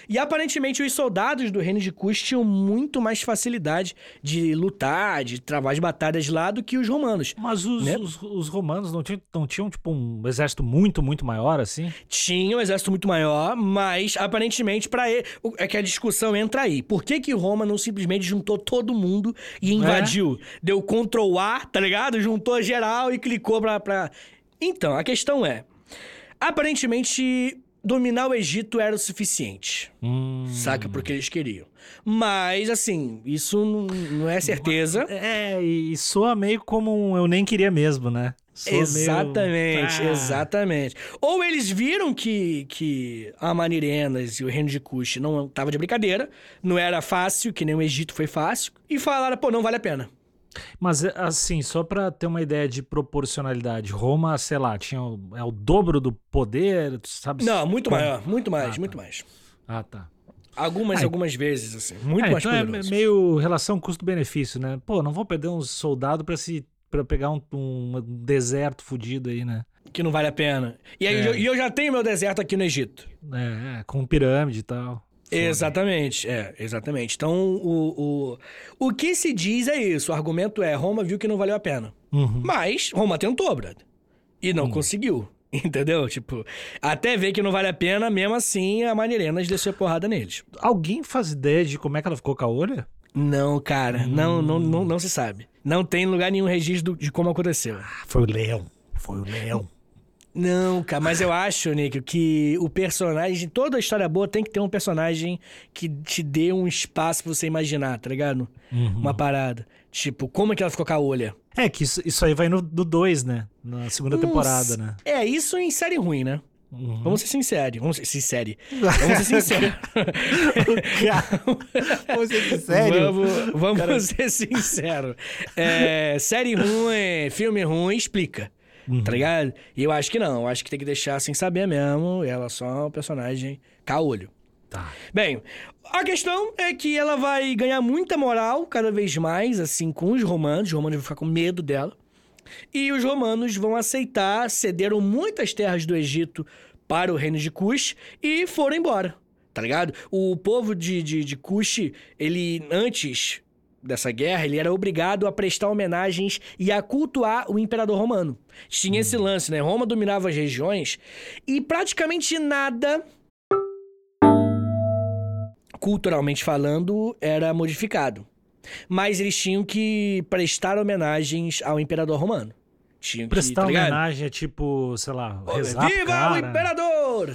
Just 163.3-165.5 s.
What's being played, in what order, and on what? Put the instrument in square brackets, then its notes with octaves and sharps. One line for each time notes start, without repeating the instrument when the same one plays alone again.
[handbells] G4 E6
[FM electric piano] G#2 A#3 E5 [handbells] D4 G4 A5